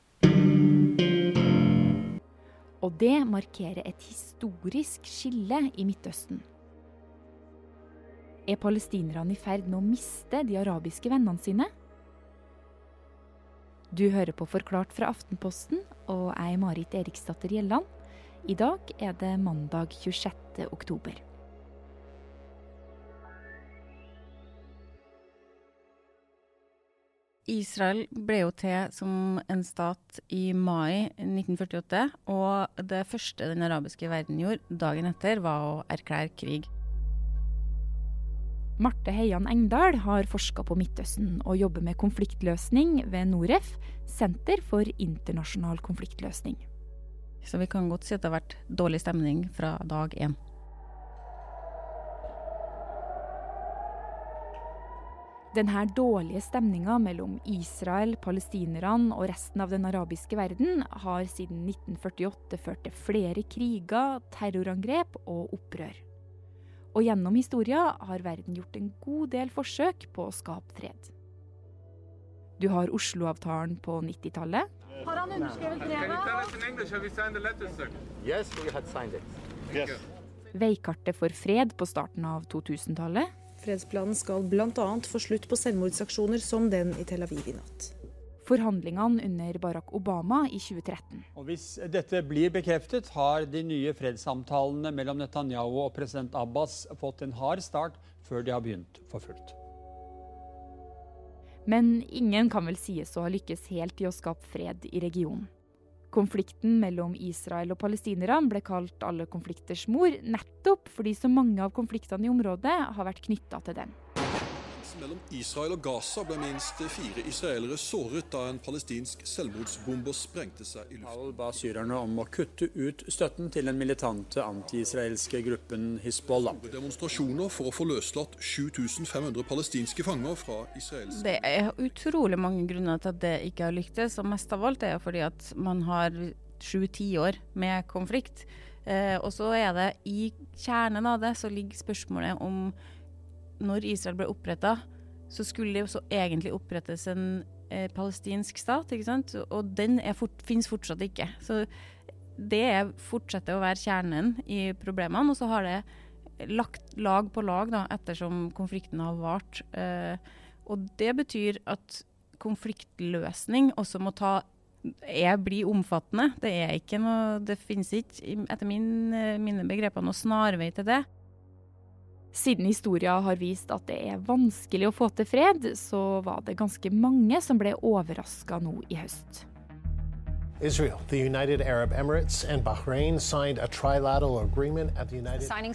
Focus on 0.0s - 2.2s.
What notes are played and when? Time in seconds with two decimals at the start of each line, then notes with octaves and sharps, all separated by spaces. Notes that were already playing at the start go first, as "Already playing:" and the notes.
0.23 D3 F#3 G3
0.99 F3
1.35 F1 G2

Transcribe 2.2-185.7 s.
Og det markerer et historisk skille i Midtøsten. Er palestinerne i ferd med å miste de arabiske vennene sine? Du hører på Forklart fra Aftenposten, og jeg er Marit Eriksdatter Gjelland. I dag er det mandag 26. oktober. Israel ble jo til som en stat i mai 1948, og det første den arabiske verden gjorde dagen etter, var å erklære krig. Marte Heian Engdahl har forska på Midtøsten og jobber med konfliktløsning ved Noref, Senter for internasjonal konfliktløsning. Så vi kan godt si at det har vært dårlig stemning fra dag én. Denne dårlige stemninga mellom Israel, palestinerne og resten av den arabiske verden har siden 1948 ført til flere kriger, terrorangrep og opprør. Og gjennom historia har verden gjort en god del forsøk på å skape fred. Du har Oslo-avtalen på 90-tallet. Har han underskrevet brevet? Veikartet for fred på starten av 2000-tallet. Fredsplanen skal bl.a. få slutt på selvmordsaksjoner som den i Tel Aviv i natt. Forhandlingene under Barack Obama i 2013. Og Hvis dette blir bekreftet, har de nye fredssamtalene mellom Netanyahu og president Abbas fått en hard start før de har begynt for fullt. Men ingen kan vel sies å ha lykkes helt i å skape fred i regionen. Konflikten mellom Israel og palestinerne ble kalt alle konflikters mor, nettopp fordi så mange av konfliktene i området har vært knytta til den. Mellom Israel og Gaza ble minst fire israelere såret da en palestinsk selvmordsbomber sprengte seg i luften. Paul ba syrerne om å kutte ut støtten til den militante anti-israelske gruppen Hizbollah. Demonstrasjoner for å få løslatt 7500 palestinske fanger fra israelske Det er utrolig mange grunner til at det ikke har lyktes, og mest av alt er fordi at man har sju tiår med konflikt. Eh, og så er det i kjernen av det så ligger spørsmålet om når Israel ble oppretta, så skulle det også egentlig opprettes en eh, palestinsk stat, ikke sant? Og den fort, finnes fortsatt ikke. Så det er, fortsetter å være kjernen i problemene, og så har det lagt lag på lag da, ettersom konflikten har vart. Eh, og det betyr at konfliktløsning også må ta er, blir omfattende. Det er ikke noe Det finnes ikke, etter min, mine begreper, noe snarvei til det. Siden historia har vist at det er vanskelig å få til fred, så var det ganske mange som ble overraska nå i høst. Israel, the United Arab Emirates, and Bahrain signed a trilateral agreement at the United Signing